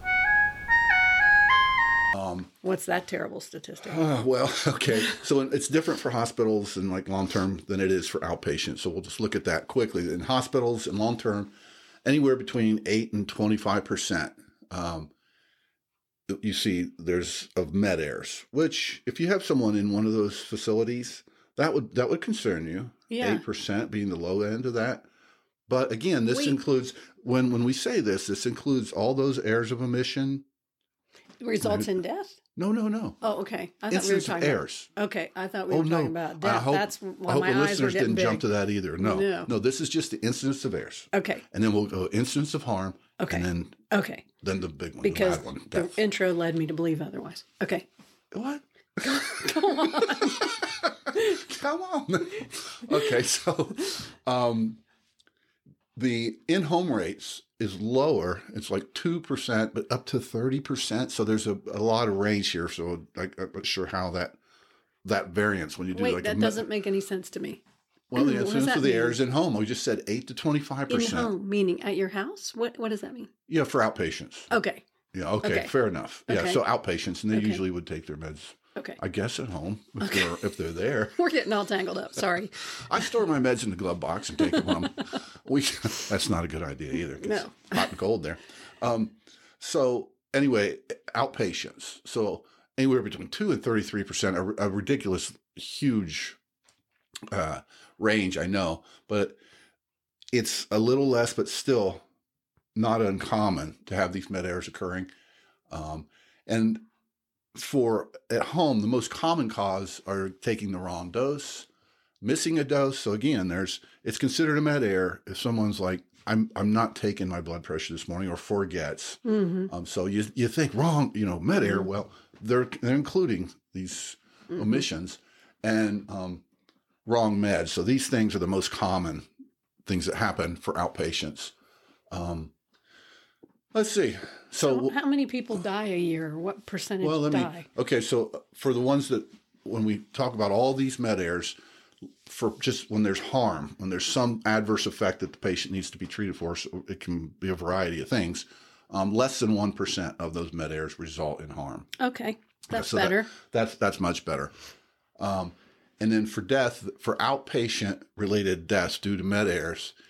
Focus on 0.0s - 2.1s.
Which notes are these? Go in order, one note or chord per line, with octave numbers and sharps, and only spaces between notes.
F#5
G#5
A#5
F#5
G#5
C6
A#5